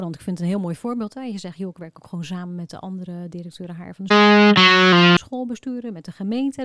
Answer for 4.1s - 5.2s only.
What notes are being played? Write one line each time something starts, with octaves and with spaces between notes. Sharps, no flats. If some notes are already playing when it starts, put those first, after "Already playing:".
Already playing: G#3
F#3
F3